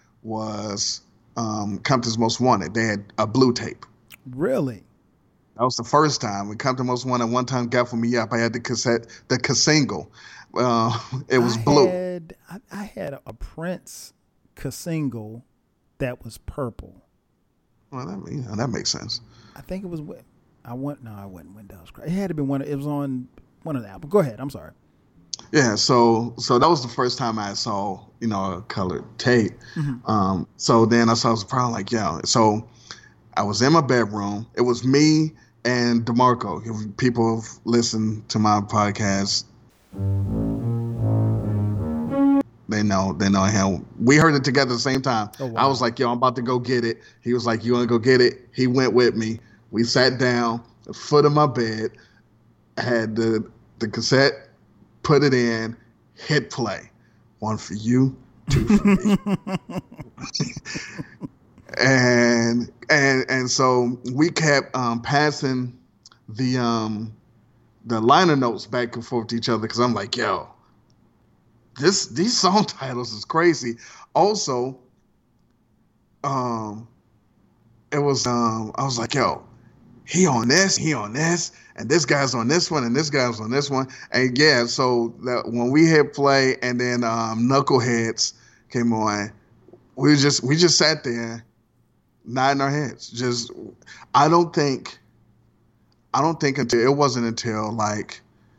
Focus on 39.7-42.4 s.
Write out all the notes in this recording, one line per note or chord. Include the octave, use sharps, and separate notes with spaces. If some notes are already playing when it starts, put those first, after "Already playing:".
G2
A1
A#2
A1
G#2
D#2
C#4